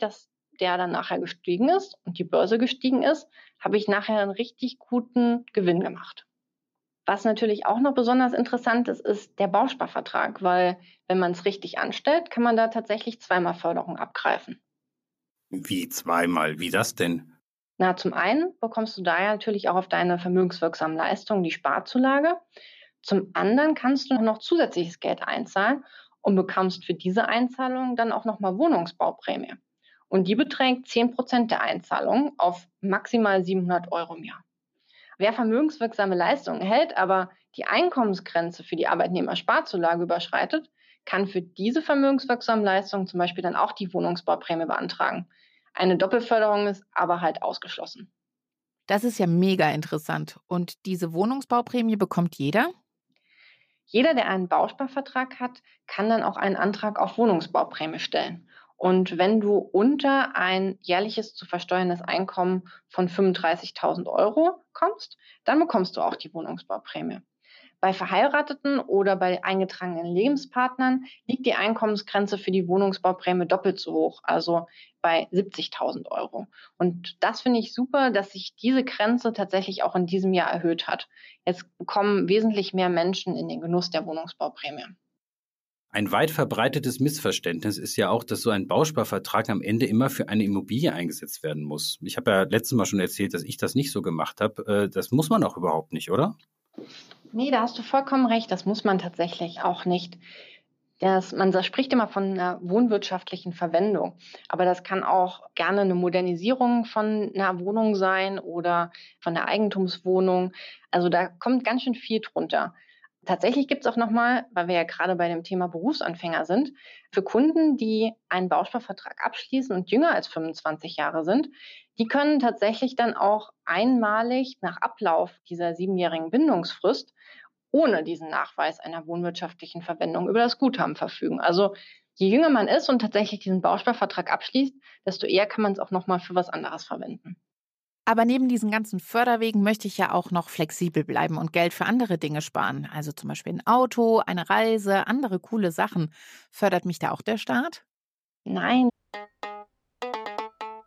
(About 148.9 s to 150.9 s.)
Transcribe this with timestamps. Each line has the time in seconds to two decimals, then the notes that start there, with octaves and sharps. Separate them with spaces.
149.14 G#3
149.43 G#3
150.02 B3
150.14 A3
150.26 G#3
150.38 A3
150.61 A3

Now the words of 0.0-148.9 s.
dass der dann nachher gestiegen ist und die Börse gestiegen ist, habe ich nachher einen richtig guten Gewinn gemacht. Was natürlich auch noch besonders interessant ist, ist der Bausparvertrag, weil wenn man es richtig anstellt, kann man da tatsächlich zweimal Förderung abgreifen. Wie zweimal? Wie das denn? Na, zum einen bekommst du da ja natürlich auch auf deine vermögenswirksamen Leistungen die Sparzulage. Zum anderen kannst du noch zusätzliches Geld einzahlen und bekommst für diese Einzahlung dann auch nochmal Wohnungsbauprämie. Und die beträgt 10 Prozent der Einzahlung auf maximal 700 Euro im Jahr. Wer vermögenswirksame Leistungen erhält, aber die Einkommensgrenze für die Arbeitnehmersparzulage überschreitet, kann für diese vermögenswirksamen Leistungen zum Beispiel dann auch die Wohnungsbauprämie beantragen. Eine Doppelförderung ist aber halt ausgeschlossen. Das ist ja mega interessant. Und diese Wohnungsbauprämie bekommt jeder? Jeder, der einen Bausparvertrag hat, kann dann auch einen Antrag auf Wohnungsbauprämie stellen. Und wenn du unter ein jährliches zu versteuerndes Einkommen von 35.000 Euro kommst, dann bekommst du auch die Wohnungsbauprämie. Bei Verheirateten oder bei eingetragenen Lebenspartnern liegt die Einkommensgrenze für die Wohnungsbauprämie doppelt so hoch, also bei 70.000 Euro. Und das finde ich super, dass sich diese Grenze tatsächlich auch in diesem Jahr erhöht hat. Jetzt kommen wesentlich mehr Menschen in den Genuss der Wohnungsbauprämie. Ein weit verbreitetes Missverständnis ist ja auch, dass so ein Bausparvertrag am Ende immer für eine Immobilie eingesetzt werden muss. Ich habe ja letztes Mal schon erzählt, dass ich das nicht so gemacht habe. Äh, das muss man auch überhaupt nicht, oder? Nee, da hast du vollkommen recht. Das muss man tatsächlich auch nicht. Das, man spricht immer von einer wohnwirtschaftlichen Verwendung, aber das kann auch gerne eine Modernisierung von einer Wohnung sein oder von der Eigentumswohnung. Also da kommt ganz schön viel drunter. Tatsächlich gibt es auch nochmal, weil wir ja gerade bei dem Thema Berufsanfänger sind, für Kunden, die einen Bausparvertrag abschließen und jünger als 25 Jahre sind, die können tatsächlich dann auch einmalig nach Ablauf dieser siebenjährigen Bindungsfrist ohne diesen Nachweis einer wohnwirtschaftlichen Verwendung über das Guthaben verfügen. Also je jünger man ist und tatsächlich diesen Bausparvertrag abschließt, desto eher kann man es auch nochmal für was anderes verwenden. Aber neben diesen ganzen Förderwegen möchte ich ja auch noch flexibel bleiben und Geld für andere Dinge sparen. Also zum Beispiel ein Auto, eine Reise, andere coole Sachen. Fördert mich da auch der Staat? Nein,